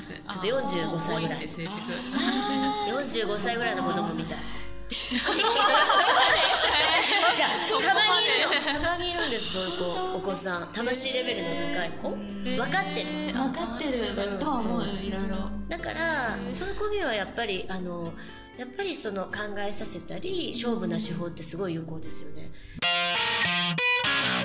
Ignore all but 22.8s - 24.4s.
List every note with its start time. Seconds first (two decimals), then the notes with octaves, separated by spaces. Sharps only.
22.83 C5 F5
23.14 A3 A#3
23.45 F3
23.79 B4
24.05 G#3 C#4
24.24 B1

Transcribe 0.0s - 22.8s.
ちょっとあー45歳ぐらい。多って性あ 45歳ぐらいの子供みたい。たまにいるの。たまにいるんですそういう子お子さん。魂レベルの高い子。分かってる。分かってる。とは思うよいろいろ。だからそういう子にはやっぱりあのやっぱりその考えさせたり勝負な手法ってすごい有効ですよね。